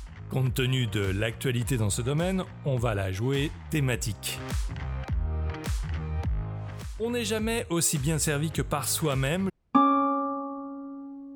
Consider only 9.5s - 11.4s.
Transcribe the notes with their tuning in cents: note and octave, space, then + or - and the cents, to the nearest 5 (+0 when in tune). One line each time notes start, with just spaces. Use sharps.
C#4 +0 D6 +0